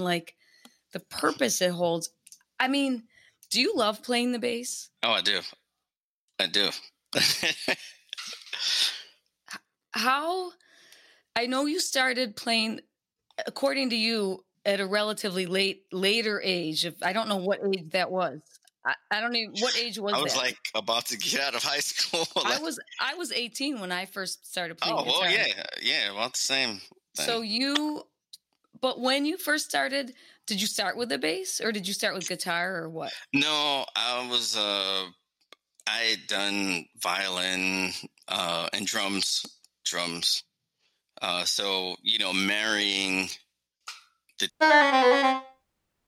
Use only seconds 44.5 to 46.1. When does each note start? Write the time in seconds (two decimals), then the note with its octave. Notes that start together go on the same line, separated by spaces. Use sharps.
44.61 D#4
44.71 D4
44.81 C#4
44.92 C4
45.02 B3
45.12 C#4
45.23 C4